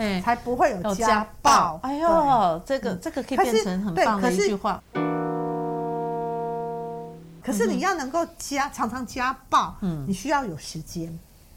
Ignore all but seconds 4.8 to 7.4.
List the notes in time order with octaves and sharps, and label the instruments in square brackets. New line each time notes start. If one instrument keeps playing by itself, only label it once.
[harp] E3 D4 F#4 [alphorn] A#3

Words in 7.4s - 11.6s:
可是你要能够家常常家暴，嗯，你需要有时间。